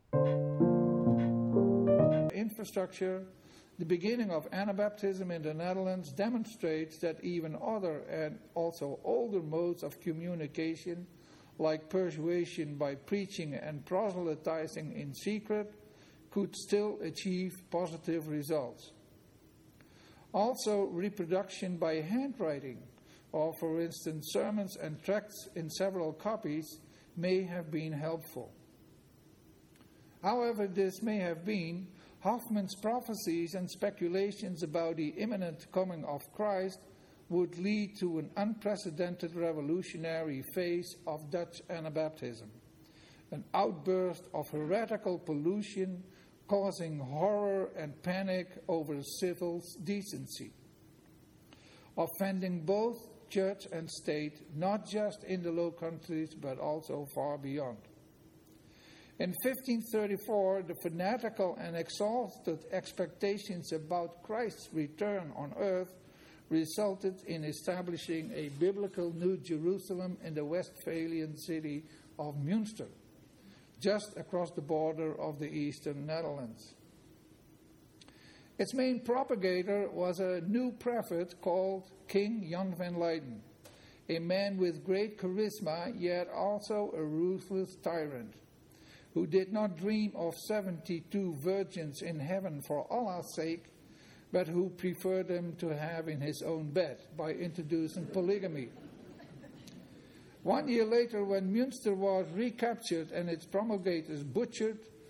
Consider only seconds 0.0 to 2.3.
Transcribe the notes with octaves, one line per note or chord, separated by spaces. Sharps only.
D3 C5
F3 A#3
A#2
G3 A#3
D5
D#3 D#5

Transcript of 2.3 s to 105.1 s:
infrastructure, the beginning of Anabaptism in the Netherlands demonstrates that even other and also older modes of communication, like persuasion by preaching and proselytizing in secret, could still achieve positive results. Also, reproduction by handwriting, or for instance, sermons and tracts in several copies, may have been helpful. However, this may have been, Hoffman's prophecies and speculations about the imminent coming of Christ would lead to an unprecedented revolutionary phase of Dutch Anabaptism, an outburst of heretical pollution causing horror and panic over civil decency, offending both church and state, not just in the Low Countries, but also far beyond. In 1534, the fanatical and exalted expectations about Christ's return on earth resulted in establishing a biblical New Jerusalem in the Westphalian city of Münster just across the border of the eastern Netherlands. Its main propagator was a new prophet called King Jan van Leyden, a man with great charisma, yet also a ruthless tyrant, who did not dream of 72 virgins in heaven for Allah's sake, but who preferred them to have in his own bed by introducing polygamy. One year later, when Münster was recaptured and its promulgators butchered,